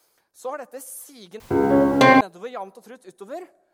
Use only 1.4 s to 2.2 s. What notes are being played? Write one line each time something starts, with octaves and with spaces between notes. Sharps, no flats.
C#2
C#4
C#4
C4